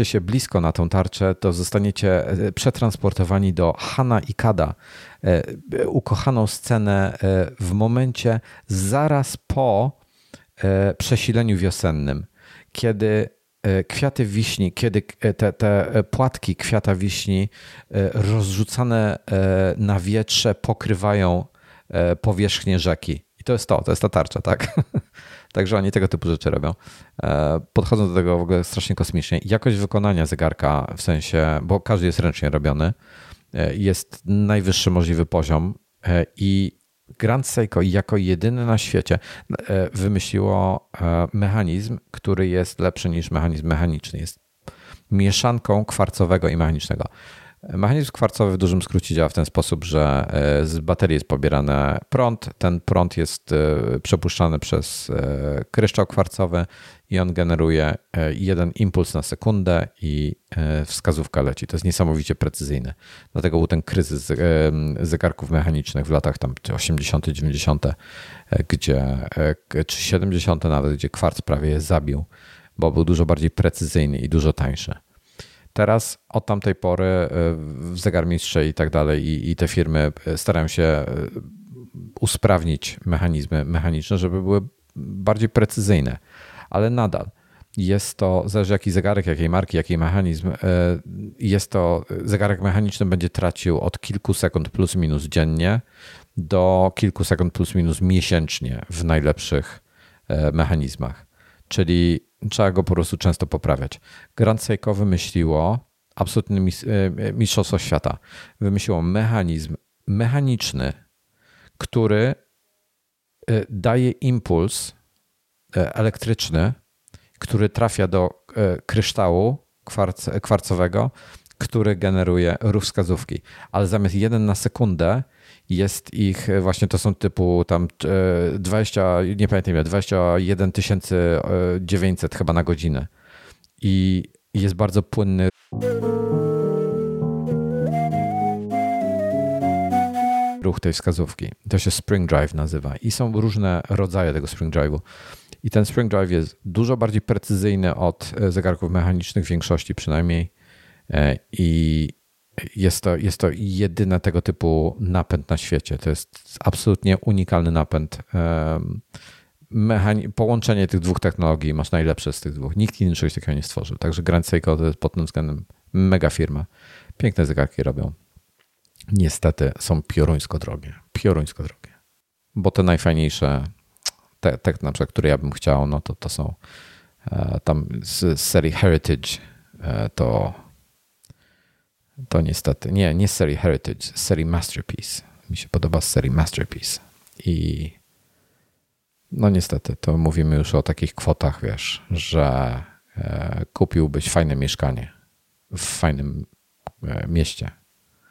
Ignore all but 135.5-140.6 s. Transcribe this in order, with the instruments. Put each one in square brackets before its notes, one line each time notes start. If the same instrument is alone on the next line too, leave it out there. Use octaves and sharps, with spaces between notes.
[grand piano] A1
[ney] B4
A#4
[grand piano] A#3 [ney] A4
[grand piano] D#3
G3
D#2
D#2
[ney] B4
[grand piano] D#2 [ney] A#4
[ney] B4
[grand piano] D#3
[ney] E5
F5
[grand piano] G#2 [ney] F5
[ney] F#5
[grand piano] G#3
[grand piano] C4 [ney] F5
[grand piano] G2 [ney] E5
[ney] D#5
[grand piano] C#3 [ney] E5
[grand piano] F#2 [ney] F5
[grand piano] B3 [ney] F#5
[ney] F#5
[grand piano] B3